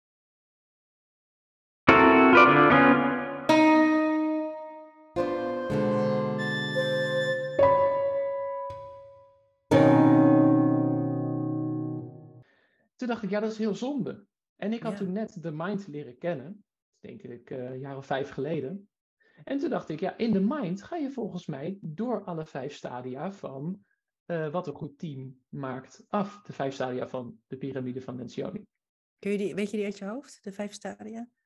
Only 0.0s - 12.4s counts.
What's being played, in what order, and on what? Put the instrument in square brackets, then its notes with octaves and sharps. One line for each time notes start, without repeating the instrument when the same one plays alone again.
[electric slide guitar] C4 E4 F#4 A4 A#4
F4 B4 D5
D3 F4
A3 B3 C#4 F4
[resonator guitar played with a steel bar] D#4
[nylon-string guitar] B3 D4 F4 [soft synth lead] C5
[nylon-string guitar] B2 D3 G#3
[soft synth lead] A6
[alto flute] C5
[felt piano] C#5 B5
[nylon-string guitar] B2 D#3 C4 C#4 D#4